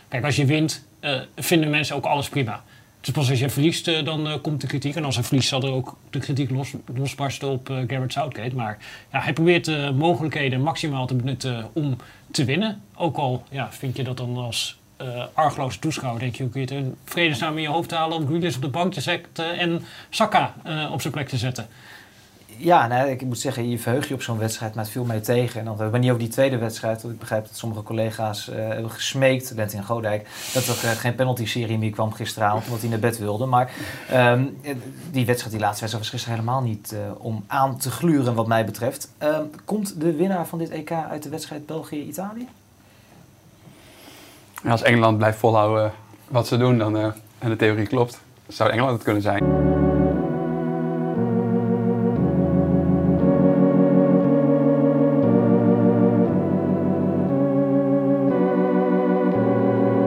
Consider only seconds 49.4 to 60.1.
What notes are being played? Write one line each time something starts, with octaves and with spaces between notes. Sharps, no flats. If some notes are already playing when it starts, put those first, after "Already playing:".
Already playing: D2 D3 F#3 C#4 F#4
E3 B3 F#4
A#2 F#3 A#3
E2 C#3 F#3
D3 F#3 A#3 C#4
D3 A#3 C#4
A#2 F#3 A#3 D4
G2 D3 F#3 B3 E4
C#3 G3 C#4
F#3 B3 D4 F#4 B4
A#2 G3 C#4 F#4 B4